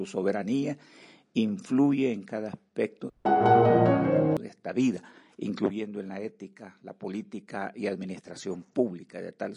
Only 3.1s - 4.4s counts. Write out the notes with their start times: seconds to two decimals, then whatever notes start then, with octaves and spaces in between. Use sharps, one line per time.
3.25 G#3 F#5
3.40 A#2
3.45 F#5
3.55 A#2
3.65 D#5
3.70 F3
3.85 C#4 C#5
4.00 D#3 C5
4.16 D#3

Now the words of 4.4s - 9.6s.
de esta vida, incluyendo en la ética, la política y administración pública, de tal